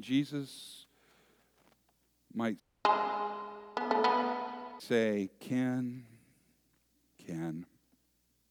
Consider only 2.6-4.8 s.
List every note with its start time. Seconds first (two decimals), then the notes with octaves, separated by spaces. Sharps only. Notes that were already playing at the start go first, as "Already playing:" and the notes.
2.85 G#3
3.77 B3
3.91 A3
4.04 B3